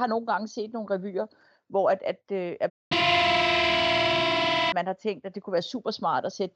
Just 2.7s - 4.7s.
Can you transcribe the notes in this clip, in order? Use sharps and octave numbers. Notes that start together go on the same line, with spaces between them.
E4 F4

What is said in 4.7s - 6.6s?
man har tænkt, at det kunne være super smart at sætte